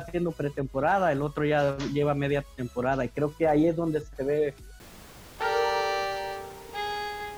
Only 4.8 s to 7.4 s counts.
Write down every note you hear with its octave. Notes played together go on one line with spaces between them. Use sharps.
G4 A4 A#4 D5 A#5
G#4